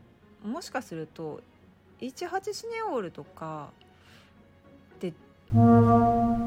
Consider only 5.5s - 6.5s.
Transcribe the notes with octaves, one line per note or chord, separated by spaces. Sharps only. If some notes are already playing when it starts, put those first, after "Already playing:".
A2 A#3
A#2
A2
A#3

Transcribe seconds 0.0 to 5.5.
もしかすると 18シネオールとか で